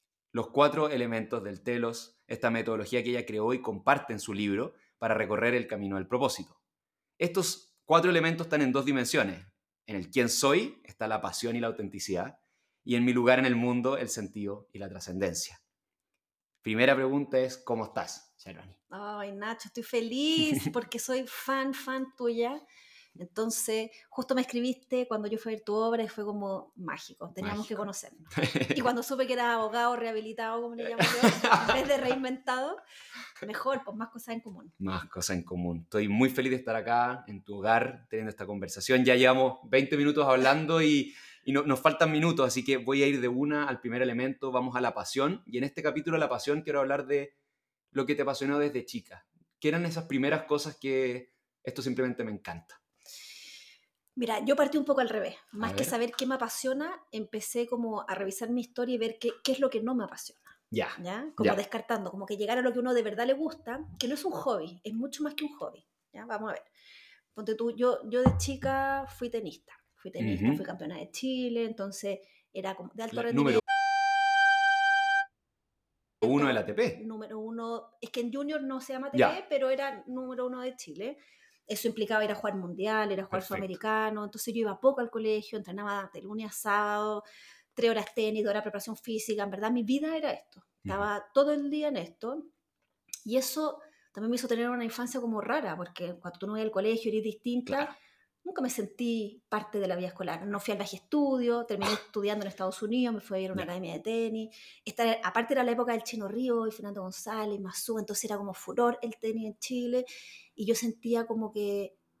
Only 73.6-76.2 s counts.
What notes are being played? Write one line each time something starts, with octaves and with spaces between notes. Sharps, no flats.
G5 G6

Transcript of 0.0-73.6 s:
Los cuatro elementos del telos, esta metodología que ella creó y comparte en su libro para recorrer el camino del propósito. Estos cuatro elementos están en dos dimensiones. En el quién soy está la pasión y la autenticidad, y en mi lugar en el mundo el sentido y la trascendencia. Primera pregunta es, ¿cómo estás, Sharoni? Ay, Nacho, estoy feliz porque soy fan, fan tuya. Entonces, justo me escribiste cuando yo fui a ver tu obra y fue como mágico, teníamos mágico. que conocernos. Y cuando supe que era abogado rehabilitado, como le llamo yo, en vez de reinventado, mejor, pues más cosas en común. Más cosas en común. Estoy muy feliz de estar acá, en tu hogar, teniendo esta conversación. Ya llevamos 20 minutos hablando y, y no, nos faltan minutos, así que voy a ir de una al primer elemento, vamos a la pasión. Y en este capítulo de la pasión quiero hablar de lo que te apasionó desde chica. ¿Qué eran esas primeras cosas que esto simplemente me encanta? Mira, yo partí un poco al revés. Más que saber qué me apasiona, empecé como a revisar mi historia y ver qué, qué es lo que no me apasiona. Ya. ¿Ya? Como ya. descartando, como que llegar a lo que uno de verdad le gusta, que no es un hobby, es mucho más que un hobby. ¿Ya? Vamos a ver. Ponte tú, yo, yo de chica fui tenista. Fui tenista, uh -huh. fui campeona de Chile, entonces era como de alto la, rendimiento.